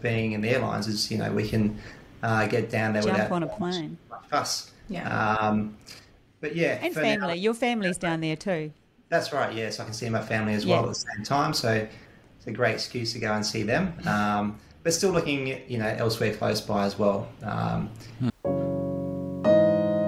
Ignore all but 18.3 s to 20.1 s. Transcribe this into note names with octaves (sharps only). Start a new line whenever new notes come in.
F#2 C#3 E3 C#5
G#2 E3 D#5